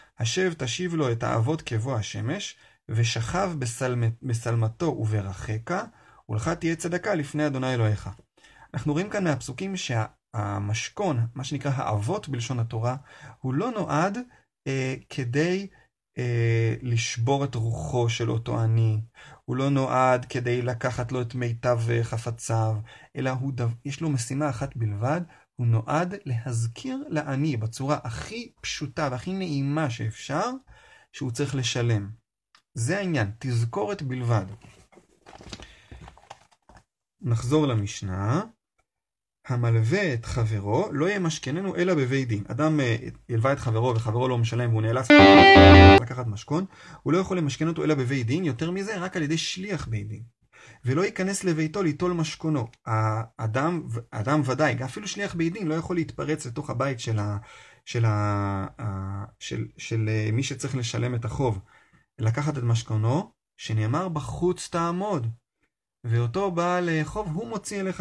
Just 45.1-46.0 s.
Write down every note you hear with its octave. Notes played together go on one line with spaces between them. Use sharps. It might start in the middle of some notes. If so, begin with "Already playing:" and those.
Already playing: D4
F#2 G4
F2 G4
F2 D4
G4